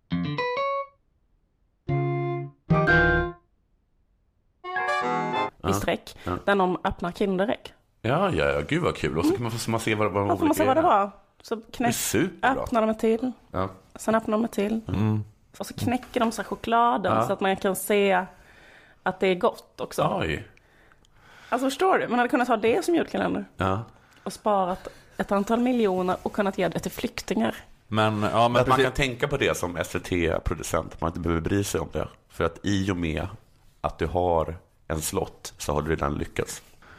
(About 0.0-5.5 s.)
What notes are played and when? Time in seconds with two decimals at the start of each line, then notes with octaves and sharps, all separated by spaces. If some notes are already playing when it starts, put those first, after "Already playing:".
0.12 F2
0.25 D3
0.38 B4
0.57 C#5
1.89 C#3 F4
2.70 D#3 F3 D#4 G4 D6
2.87 D1 D#3 E3 F4 F6 G6
4.64 F#4
4.76 A#4 C5 G#5
4.88 D5 G#5
5.01 B2 E3 G#3 D#4
5.33 G#2 C3 D#4 F#4 C5 A5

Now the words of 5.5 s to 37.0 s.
i sträck, Ja. där någon öppnar Kinderägg. Ja, ja, ja, gud vad kul. Och så kan man få man se vad, vad de man se vad det var. Så knäck, öppnar de ett till, Ja. sen öppnar de ett till. Mm. Och så knäcker de så här chokladen Ja. så att man kan se att det är gott också. Oj. Alltså förstår du? Man hade kunnat ha det som julkalender. Ja. Och sparat ett antal miljoner och kunnat ge det till flyktingar. Men, ja, men att man kan tänka på det som SVT-producent, man inte behöver bry sig om det. För att i och med att du har en slott så har du redan lyckats.